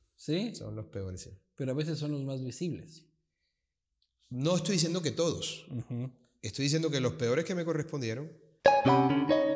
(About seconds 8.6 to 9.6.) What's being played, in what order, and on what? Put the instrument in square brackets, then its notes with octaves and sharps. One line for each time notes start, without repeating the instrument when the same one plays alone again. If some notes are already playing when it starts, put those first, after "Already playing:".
[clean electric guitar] C#5 G#5
C3 C#4 G4 D5 F#5 B5
D3 C#4
D#4 C#5 D#5